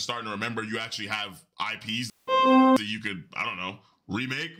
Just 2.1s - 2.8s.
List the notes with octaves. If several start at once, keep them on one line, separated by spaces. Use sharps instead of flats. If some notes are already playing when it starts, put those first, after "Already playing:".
C5
C4